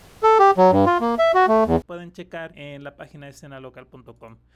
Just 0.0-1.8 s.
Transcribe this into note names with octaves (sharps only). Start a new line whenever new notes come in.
A4
G4
F#3
G2
F4
A#3
E5
F#4
A3
E2